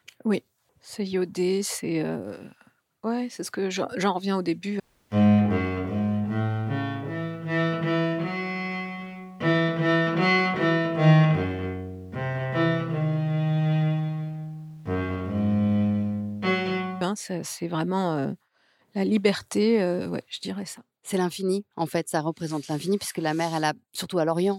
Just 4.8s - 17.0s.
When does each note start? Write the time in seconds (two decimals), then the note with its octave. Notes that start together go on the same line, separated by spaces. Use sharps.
5.11 G#2
5.50 F#2
5.89 G#2
6.28 A2
6.68 C#3
7.07 E3
7.45 E3
7.84 E3
8.23 F#3
9.41 E3
9.80 E3
10.18 F#3
10.58 E3
10.96 D#3
11.35 F#2
12.13 C3
12.53 E3
12.92 D#3
14.86 F#2
15.26 G#2
16.43 F#3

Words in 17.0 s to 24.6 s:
Hein, c'est c'est vraiment euh, la liberté. euh, ouais, je dirais ça. C'est l'infini, en fait, ça représente l'infini, puisque la mer, elle a, surtout à l'Orient,